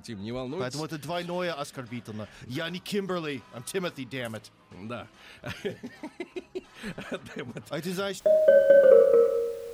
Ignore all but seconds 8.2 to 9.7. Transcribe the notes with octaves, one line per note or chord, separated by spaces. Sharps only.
D#5
C#5
C#5
C5
A#4
A#4